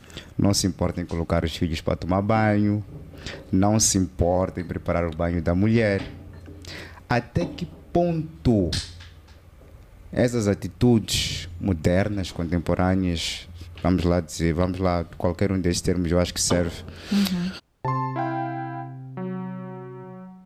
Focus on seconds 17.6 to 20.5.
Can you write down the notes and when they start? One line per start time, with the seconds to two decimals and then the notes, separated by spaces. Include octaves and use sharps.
17.85 C3 A5 C6
18.16 E4 F5 G5
19.17 F#3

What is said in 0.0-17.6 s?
não se importa em colocar os filhos para tomar banho, não se importa em preparar o banho da mulher. Até que ponto essas atitudes modernas, contemporâneas, vamos lá dizer, vamos lá, qualquer um desses termos eu acho que serve,